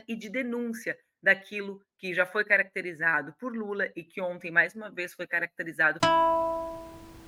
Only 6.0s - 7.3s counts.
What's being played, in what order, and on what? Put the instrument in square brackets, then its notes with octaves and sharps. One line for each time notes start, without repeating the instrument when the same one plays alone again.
[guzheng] E4